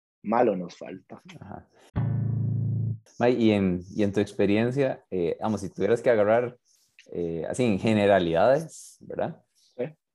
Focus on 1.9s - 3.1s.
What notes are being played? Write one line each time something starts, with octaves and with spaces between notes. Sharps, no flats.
A2 C#3 E3 G3